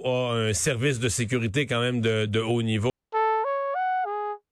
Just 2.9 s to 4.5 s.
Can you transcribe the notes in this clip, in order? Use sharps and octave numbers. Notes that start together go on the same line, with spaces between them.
A4
C#5
F#5
G#4